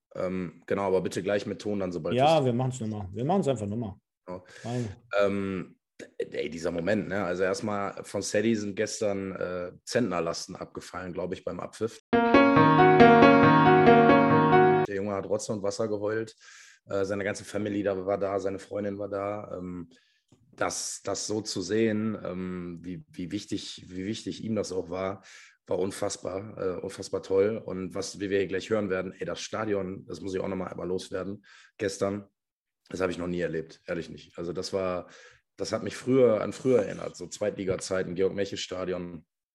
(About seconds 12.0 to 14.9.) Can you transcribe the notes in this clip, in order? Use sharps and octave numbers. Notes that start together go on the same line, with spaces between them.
A#3
C#4
D#3
F#4
A#3
C#4
D#3
F#4
A#3
C#4
D#3
F#4